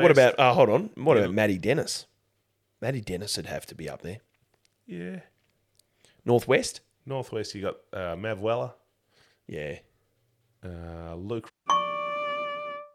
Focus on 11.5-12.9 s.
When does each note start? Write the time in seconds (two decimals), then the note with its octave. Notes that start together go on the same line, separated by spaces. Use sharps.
11.70 D5 C#6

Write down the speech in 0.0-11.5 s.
what about? Oh, hold on. What about Matty Dennis? Matty Dennis would have to be up there. Yeah. Northwest. Northwest, you got uh, Mav Weller, Yeah. uh, Luke